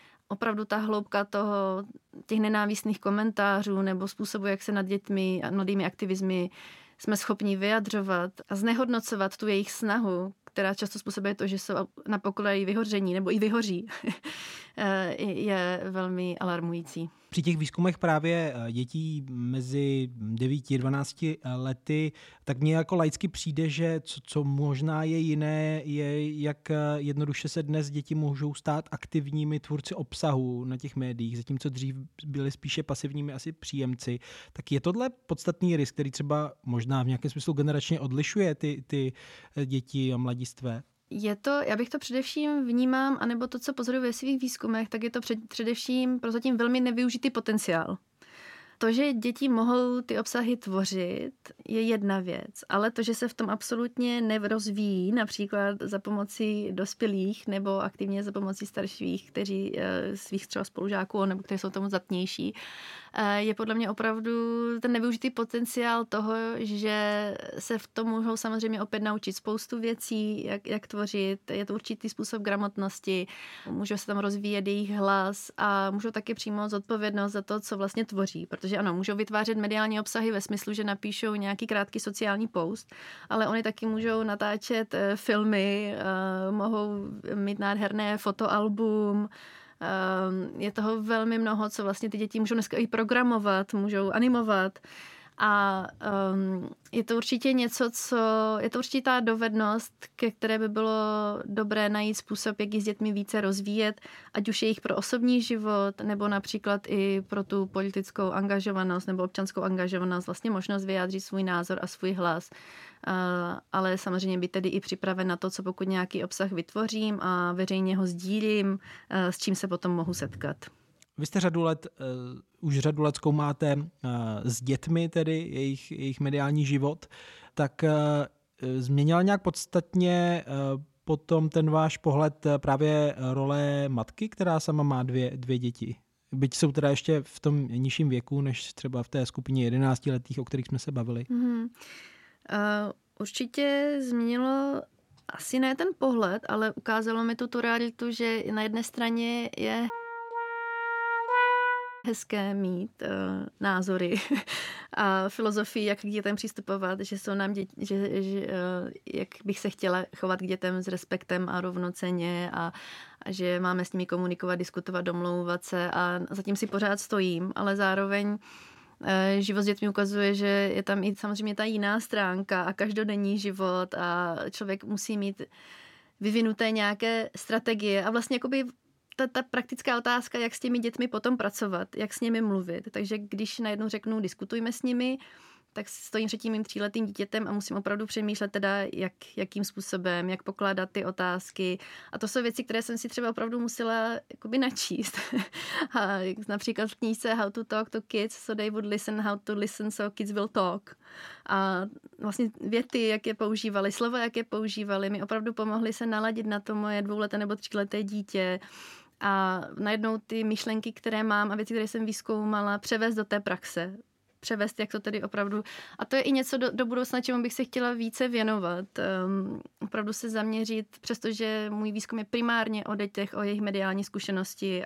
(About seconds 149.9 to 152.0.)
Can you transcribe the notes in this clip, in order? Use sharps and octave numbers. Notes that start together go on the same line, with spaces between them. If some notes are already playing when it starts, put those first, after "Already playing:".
Already playing: A#4
A#4
B4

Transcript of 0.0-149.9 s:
Opravdu ta hloubka toho, těch nenávistných komentářů nebo způsobu, jak se nad dětmi a mladými aktivizmy jsme schopni vyjadřovat a znehodnocovat tu jejich snahu, která často způsobuje to, že jsou na pokolaji vyhoření nebo i vyhoří, je velmi alarmující. Při těch výzkumech právě eh, dětí mezi 9 a 12 lety, tak mně jako laicky přijde, že co, co možná je jiné, je, jak eh, jednoduše se dnes děti můžou stát aktivními tvůrci obsahu na těch médiích, zatímco dřív byli spíše pasivními asi příjemci. Tak je tohle podstatný risk, který třeba možná v nějakém smyslu generačně odlišuje ty, ty děti a mladistvé? Je to, já bych to především vnímám, anebo to, co pozoruji ve svých výzkumech, tak je to před, především prozatím velmi nevyužitý potenciál. To, že děti mohou ty obsahy tvořit, je jedna věc, ale to, že se v tom absolutně nerozvíjí, například za pomocí dospělých nebo aktivně za pomocí starších, kteří eh, svých třeba spolužáků nebo kteří jsou tomu zatnější, eh, je podle mě opravdu ten nevyužitý potenciál toho, že se v tom můžou samozřejmě opět naučit spoustu věcí, jak, jak tvořit, je to určitý způsob gramotnosti, můžou se tam rozvíjet jejich hlas a můžou taky přijmout zodpovědnost za to, co vlastně tvoří, protože protože ano, můžou vytvářet mediální obsahy ve smyslu, že napíšou nějaký krátký sociální post, ale oni taky můžou natáčet eh, filmy, eh, mohou mít nádherné fotoalbum, eh, je toho velmi mnoho, co vlastně ty děti můžou dneska i programovat, můžou animovat. A um, je to určitě něco, co, je to určitá dovednost, ke které by bylo dobré najít způsob, jak ji s dětmi více rozvíjet, ať už je jich pro osobní život, nebo například i pro tu politickou angažovanost nebo občanskou angažovanost, vlastně možnost vyjádřit svůj názor a svůj hlas. Uh, ale samozřejmě být tedy i připraven na to, co pokud nějaký obsah vytvořím a veřejně ho sdílím, uh, s čím se potom mohu setkat. Vy jste řadu let, uh, už řadu let zkoumáte uh, s dětmi tedy jejich, jejich mediální život, tak uh, změnila nějak podstatně uh, potom ten váš pohled právě role matky, která sama má dvě, dvě děti? Byť jsou teda ještě v tom nižším věku, než třeba v té skupině 11 letých, o kterých jsme se bavili. Mm-hmm. Uh, určitě změnilo asi ne ten pohled, ale ukázalo mi tu tu realitu, že na jedné straně je